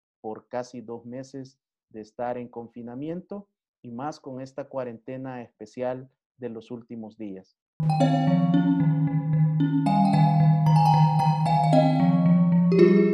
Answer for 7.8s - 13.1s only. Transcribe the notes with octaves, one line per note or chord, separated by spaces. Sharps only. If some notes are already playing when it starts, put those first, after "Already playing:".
Already playing: D#3
G5
C4 C#5 F5
F3
C#4
D#3
D#3
D#3
C#4
G3 F5 G#5
G5
D#3 F5 G#5
D#3
D#3 A#5
G#5
G5 A#5
D#3
D#3 G5 A#5
D#3 F5 G#5
F5
C4 D#5 G5
F3
F3
F3
G4
G3 F4 G#4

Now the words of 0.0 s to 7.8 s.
por casi dos meses de estar en confinamiento y más con esta cuarentena especial de los últimos días.